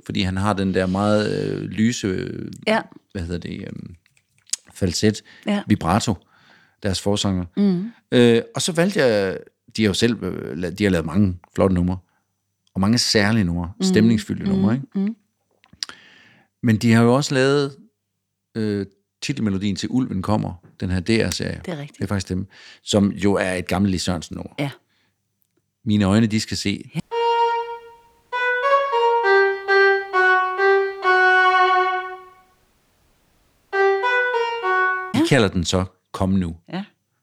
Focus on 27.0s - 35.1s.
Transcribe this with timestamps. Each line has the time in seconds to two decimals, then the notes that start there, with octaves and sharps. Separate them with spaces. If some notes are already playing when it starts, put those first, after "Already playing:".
27.12 A#4
28.33 B4
28.63 C#5
28.93 A#4
29.24 G4
29.68 G4
30.14 F#4
30.58 G4
31.02 F#4
33.73 G4
34.03 B4
34.33 A#4
34.63 F#4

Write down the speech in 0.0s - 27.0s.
fordi han har den der meget øh, lyse, øh, Ja. hvad hedder det, øh, falset, Ja. vibrato, deres forsanger. Mm. Øh, og så valgte jeg, de har jo selv, øh, de har lavet mange flotte numre, og mange særlige numre, mm. stemningsfyldte mm. numre, ikke? Mm. Men de har jo også lavet øh, titelmelodien til Ulven kommer, den her DR-serie. Det er rigtigt. Det er faktisk dem, som jo er et gammelt Lis Sørensen nummer. Ja. Mine øjne, de skal se, ja.